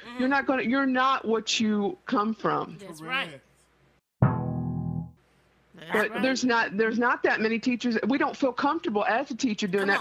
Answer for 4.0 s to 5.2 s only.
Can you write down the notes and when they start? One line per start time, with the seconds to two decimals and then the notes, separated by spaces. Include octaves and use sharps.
4.22 E2 B2 D#3 G#3